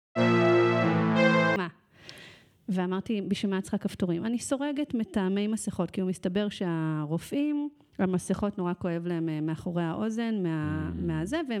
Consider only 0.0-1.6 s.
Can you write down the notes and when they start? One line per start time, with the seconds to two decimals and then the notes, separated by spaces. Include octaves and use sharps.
0.15 A#2 F3 E5
0.81 A2 E3
1.15 C5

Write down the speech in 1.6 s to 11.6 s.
מה? ואמרתי, בשביל מה את צריכה כפתורים? אני סורגת מטעמי מסכות, כי הוא מסתבר שהרופאים, המסכות נורא כואב להם אה, מאחורי האוזן, מה, מהזה, ו,